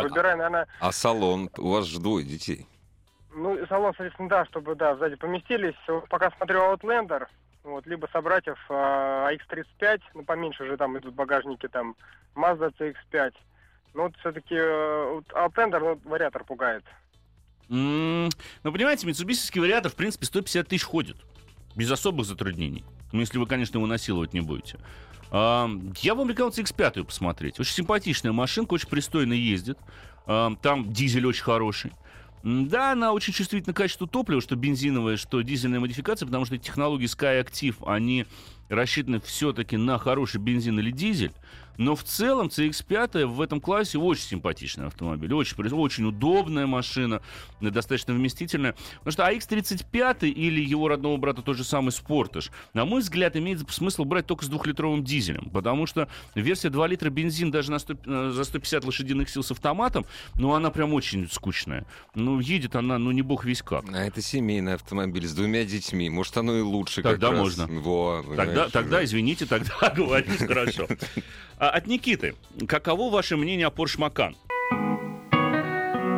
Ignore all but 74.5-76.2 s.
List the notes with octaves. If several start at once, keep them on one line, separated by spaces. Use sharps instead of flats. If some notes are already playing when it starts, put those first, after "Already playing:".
Already playing: B4
D#3 G#3 B3
D#3 B3 C#5
D#4
F#4
F#3 B3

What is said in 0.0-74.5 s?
Выбираю, наверное, А салон? У вас же двое детей. ну, и салон, соответственно, да, чтобы, да, сзади поместились. Вот Пока смотрю Outlander, вот, либо собратьев а, AX35, ну, поменьше уже там идут багажники, там, Mazda CX-5. Ну, вот все-таки Outlander, ну, вариатор пугает. М, Ну, понимаете, митсубисийский вариатор, в принципе, 150 тысяч ходит. Без особых затруднений. Ну, если вы, конечно, его насиловать не будете. А, Я вам рекомендую X5 посмотреть. Очень симпатичная машинка, очень пристойно ездит. А, Там дизель очень хороший. Да, она очень чувствительна к качеству топлива, что бензиновая, что дизельная модификация, потому что технологии Sky Active, они рассчитаны все-таки на хороший бензин или дизель. Но в целом CX-5 в этом классе очень симпатичный автомобиль. Очень, очень удобная машина, достаточно вместительная. Потому что AX35 или его родного брата тот же самый Sportage, на мой взгляд, имеет смысл брать только с двухлитровым дизелем. Потому что версия 2 литра бензин даже на 100, э, за 150 лошадиных сил с автоматом, ну, она прям очень скучная. Ну, едет она, ну, не бог весь как. А это семейный автомобиль с двумя детьми. Может, оно и лучше Тогда как можно. Раз. Во, тогда, тогда, извините, тогда говорить хорошо. А, от Никиты. Каково ваше мнение о Porsche Macan?